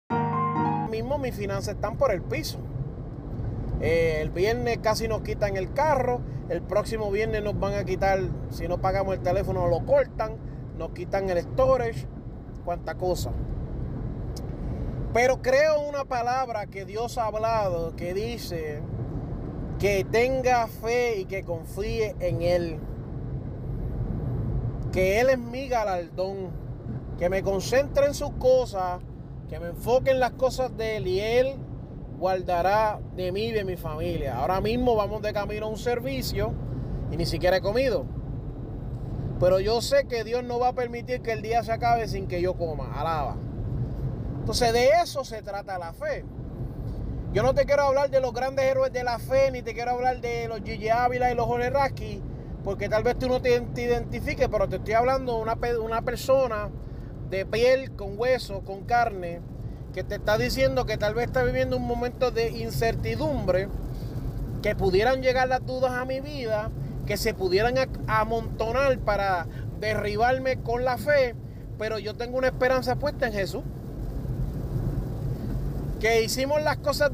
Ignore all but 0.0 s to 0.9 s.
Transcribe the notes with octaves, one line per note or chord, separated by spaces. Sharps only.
G#2 D#3 A#3 A#5
C6
G#2 D#3 A#3 A#5
G#5